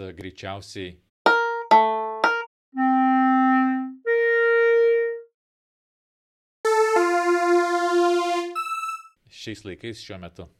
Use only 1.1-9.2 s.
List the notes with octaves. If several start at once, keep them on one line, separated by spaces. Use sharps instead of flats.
A#4
A3
A#4
C4
A#4
A4
F4
E6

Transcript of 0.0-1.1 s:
greičiausiai